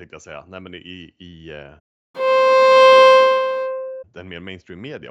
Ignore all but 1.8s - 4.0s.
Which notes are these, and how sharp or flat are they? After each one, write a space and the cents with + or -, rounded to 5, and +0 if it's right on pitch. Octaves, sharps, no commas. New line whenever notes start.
C5 +0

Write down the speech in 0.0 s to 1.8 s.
tänkte jag säga. Nej, men i, i eh,